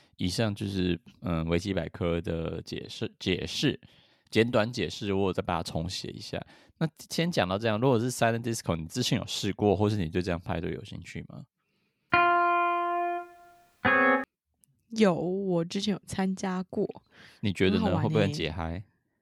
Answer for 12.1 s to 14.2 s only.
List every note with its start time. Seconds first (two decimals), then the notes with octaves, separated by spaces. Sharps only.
12.14 F4
13.85 B3 C4 G#4 C#5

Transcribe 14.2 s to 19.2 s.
有，我之前有参加过。你觉得呢？欸、会不会很解嗨？